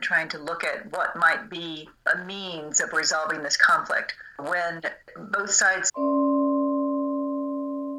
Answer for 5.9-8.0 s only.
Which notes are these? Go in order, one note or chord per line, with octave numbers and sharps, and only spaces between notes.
C#4 B4 D5 E5 C6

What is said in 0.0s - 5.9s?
trying to look at what might be a means of resolving this conflict when both sides